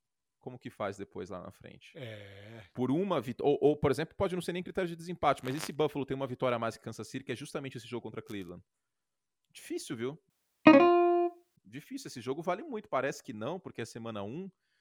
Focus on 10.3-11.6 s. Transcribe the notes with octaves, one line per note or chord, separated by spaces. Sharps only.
D#4
C#4
F4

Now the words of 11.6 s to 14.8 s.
Difícil. Esse jogo vale muito. Parece que não, porque é semana 1,